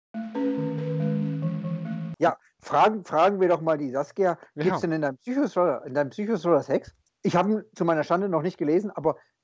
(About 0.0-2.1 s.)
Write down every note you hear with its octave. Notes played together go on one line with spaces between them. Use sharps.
A3
C#4 B4
D#3
D#3 B4
G#3
C#4
E3
E3
A3